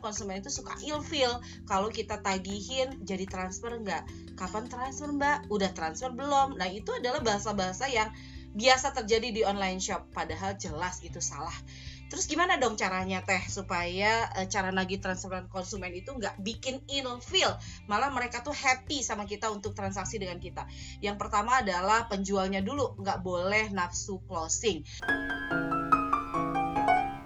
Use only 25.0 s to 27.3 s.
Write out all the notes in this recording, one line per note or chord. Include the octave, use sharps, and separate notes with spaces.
G6
F#2 G#6
G6
C#3 E3 F6
E6
F#2 D#6
D6
C#3 E3 C#6
G5
C#2 G#5
F#5
G5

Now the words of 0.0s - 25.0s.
konsumen itu suka ilfeel kalau kita tagihin jadi transfer enggak kapan transfer mbak udah transfer belum nah itu adalah bahasa-bahasa yang biasa terjadi di online shop padahal jelas itu salah. Terus gimana dong caranya teh supaya e, cara nagih transferan konsumen itu nggak bikin feel, malah mereka tuh happy sama kita untuk transaksi dengan kita. Yang pertama adalah penjualnya dulu nggak boleh nafsu closing,